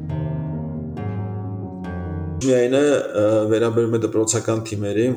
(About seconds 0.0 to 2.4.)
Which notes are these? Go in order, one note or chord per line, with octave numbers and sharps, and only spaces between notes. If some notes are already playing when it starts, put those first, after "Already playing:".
Already playing: F1 D#3 A#3
D#2 C3
F1
A#3
A#3
G#2 F#3
F#3
F#2
F#3
F2 F#3
D#3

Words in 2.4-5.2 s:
միայն է վերաբերում է դպրոցական թիմերին,